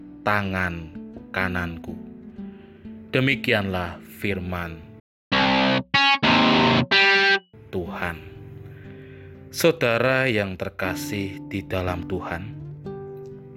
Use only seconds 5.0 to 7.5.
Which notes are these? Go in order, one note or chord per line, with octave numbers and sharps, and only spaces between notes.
C2
C#4
D#2 C3
G3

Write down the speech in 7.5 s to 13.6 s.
Tuhan. Saudara yang terkasih di dalam Tuhan,